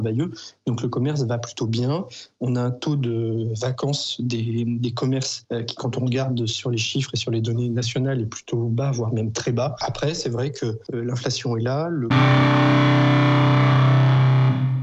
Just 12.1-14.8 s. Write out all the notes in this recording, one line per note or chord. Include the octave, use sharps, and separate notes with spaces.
C3 D4